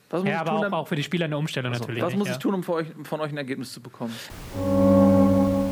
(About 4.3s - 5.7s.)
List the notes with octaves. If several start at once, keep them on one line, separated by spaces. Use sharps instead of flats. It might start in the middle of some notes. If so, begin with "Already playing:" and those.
G2 C#4